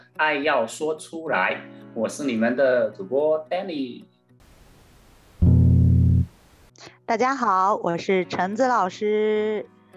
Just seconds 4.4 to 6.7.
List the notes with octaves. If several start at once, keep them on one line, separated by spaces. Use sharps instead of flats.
F2 B2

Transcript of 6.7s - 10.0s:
大家好，我是橙子老师。